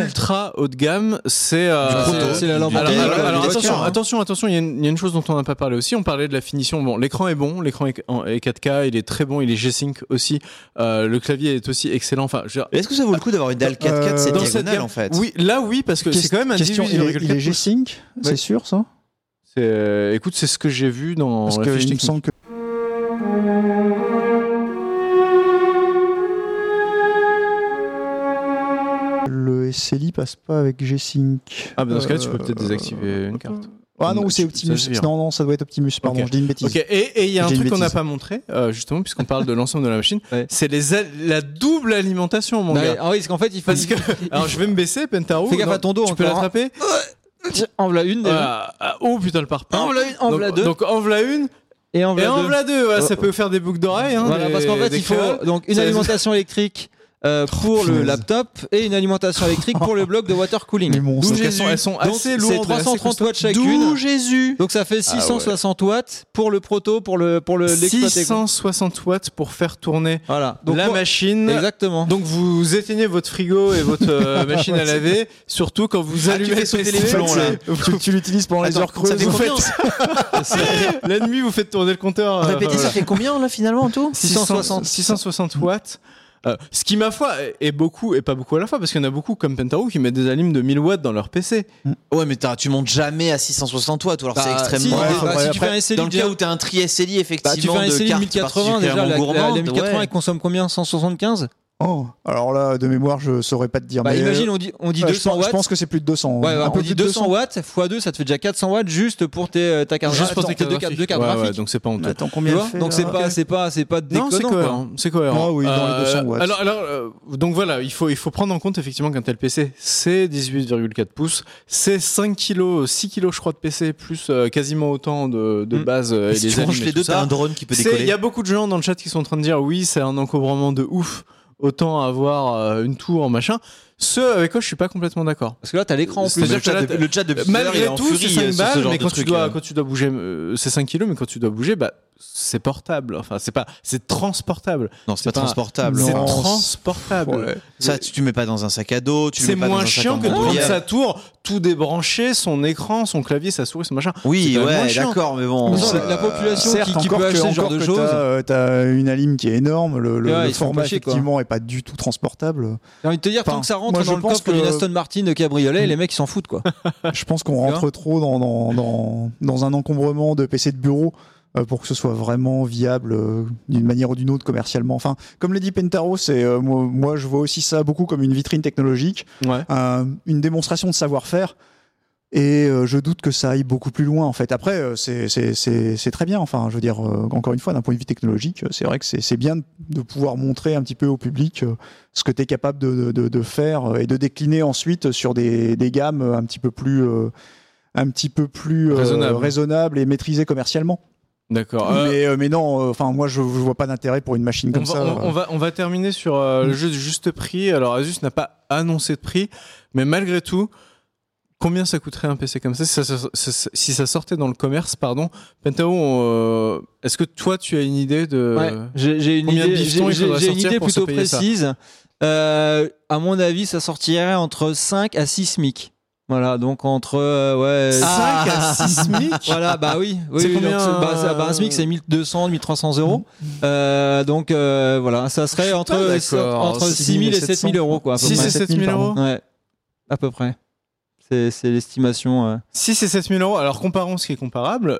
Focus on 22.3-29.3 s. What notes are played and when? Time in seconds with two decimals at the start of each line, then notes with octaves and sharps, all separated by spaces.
22.48 A#3
23.23 G#3
23.97 A#3
24.71 F#4
26.21 G#4
27.70 C#4